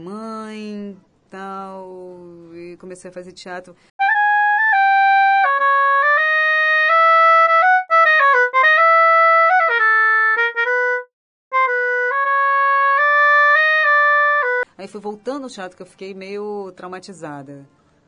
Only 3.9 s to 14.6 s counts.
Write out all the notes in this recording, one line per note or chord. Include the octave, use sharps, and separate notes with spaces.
G5
A5
G#5
A5
G5
C#5
C#5
D5
D#5
E5
E5
F#5
E5
D#5
C#5
B4
C5
D#5
E5
F#5
E5
A#4
A4
A#4
A#4
B4
C5
B4
C#5
C#5
D5
D#5
D5
B4